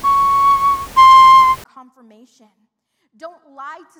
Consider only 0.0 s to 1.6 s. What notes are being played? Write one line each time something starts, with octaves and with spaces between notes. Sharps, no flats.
C#6
C6